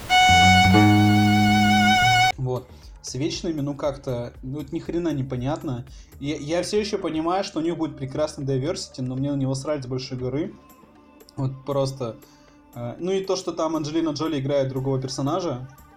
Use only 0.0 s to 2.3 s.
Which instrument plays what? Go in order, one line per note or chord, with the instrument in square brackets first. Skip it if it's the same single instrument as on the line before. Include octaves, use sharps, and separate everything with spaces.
[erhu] F#5
[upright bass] F2
F#2
F#2
[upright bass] G#2 [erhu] F#5
[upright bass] A#2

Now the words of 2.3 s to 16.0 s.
Вот. С вечными, ну как-то, ну ни хрена непонятно. Я, я все еще понимаю, что у них будет прекрасный diversity, но мне на него срать с большой горы. Вот просто... Э, ну и то, что там Анджелина Джоли играет другого персонажа,